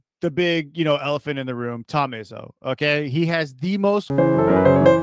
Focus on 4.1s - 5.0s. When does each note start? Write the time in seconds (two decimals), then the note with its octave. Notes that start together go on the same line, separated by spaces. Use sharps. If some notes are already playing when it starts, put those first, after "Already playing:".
Already playing: C#3
4.18 E3 C5
4.34 F#2 A4
4.47 F#2 A#4
4.56 B4
4.65 C#3 C5
4.76 C#5
4.81 E3 C5